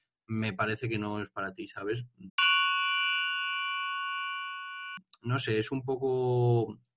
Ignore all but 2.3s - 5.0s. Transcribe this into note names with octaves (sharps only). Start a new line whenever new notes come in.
C#6 F#6 D7 F7 F#7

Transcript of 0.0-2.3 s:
me parece que no es para ti, ¿sabes?